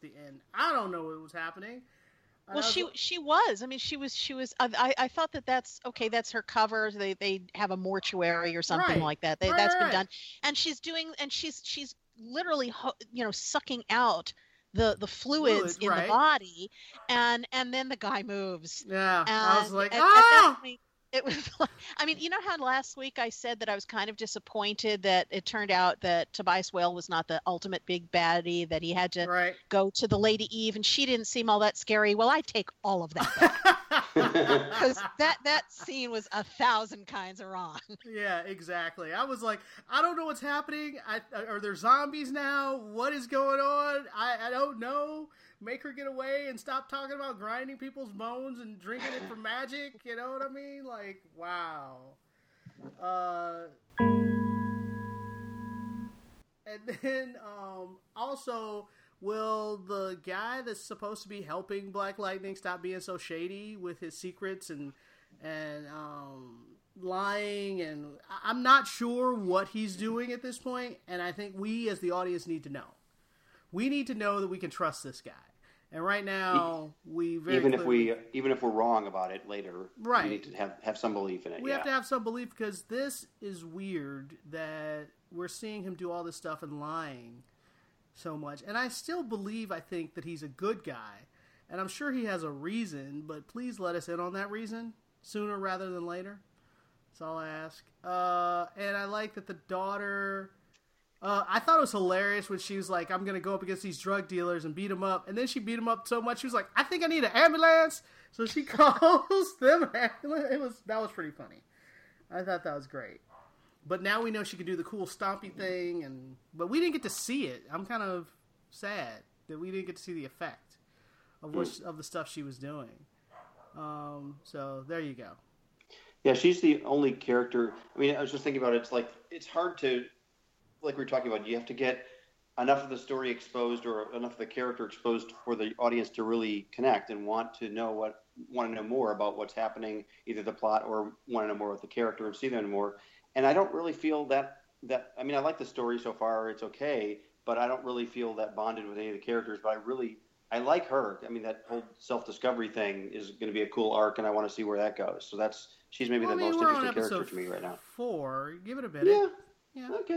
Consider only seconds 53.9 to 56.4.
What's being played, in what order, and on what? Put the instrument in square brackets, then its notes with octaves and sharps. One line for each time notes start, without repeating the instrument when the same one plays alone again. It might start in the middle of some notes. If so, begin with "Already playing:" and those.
[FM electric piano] G#2 G#3 A#3 B5 G#6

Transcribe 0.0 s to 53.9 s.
the end. I don't know what was happening. Well, was she she was. I mean, she was she was. I I I thought that that's okay. That's her cover. They they have a mortuary or something Right. like that. They, Right, that's right, been right. done. And she's doing and she's she's literally you know sucking out the the fluids Fluid, in right. the body, and and then the guy moves. yeah, And I was like, at- at that ah. point, it was like, I mean, you know how last week I said that I was kind of disappointed that it turned out that Tobias Whale was not the ultimate big baddie, that he had to right. go to the Lady Eve and she didn't seem all that scary. Well, I take all of that because that that scene was a thousand kinds of wrong. Yeah, exactly. I was like, I don't know what's happening. I, are there zombies now? What is going on? I, I don't know. Make her get away and stop talking about grinding people's bones and drinking it for magic. You know what I mean? Like, wow. Uh,